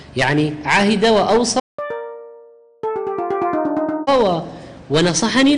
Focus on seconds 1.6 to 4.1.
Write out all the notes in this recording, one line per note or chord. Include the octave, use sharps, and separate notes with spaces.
D5
A#4
A4
G4
G4
F4
G4
F4
D#4
D4
D#4
D#4